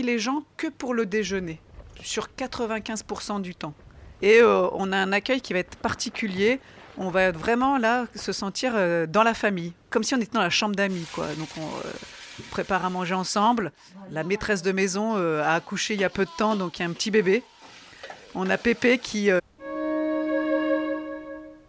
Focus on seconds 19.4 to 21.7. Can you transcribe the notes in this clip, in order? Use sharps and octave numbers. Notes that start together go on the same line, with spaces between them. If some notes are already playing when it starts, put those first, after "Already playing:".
D#4 C#5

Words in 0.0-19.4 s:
les gens que pour le déjeuner, sur 95% du temps. Et euh, on a un accueil qui va être particulier. On va vraiment là se sentir euh, dans la famille, comme si on était dans la chambre d'amis, quoi. Donc on euh, prépare à manger ensemble. La maîtresse de maison a accouché il y a peu de temps, donc il y a un petit bébé. On a Pépé qui,